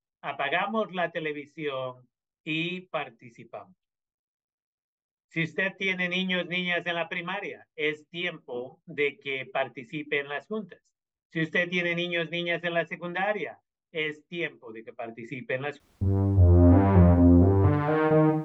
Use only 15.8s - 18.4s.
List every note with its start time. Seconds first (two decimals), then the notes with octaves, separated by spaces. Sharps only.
16.01 G2
16.36 F2
16.72 G2
16.95 F2
17.17 F2
17.42 G2
17.64 D3
17.88 D#3
18.11 D#3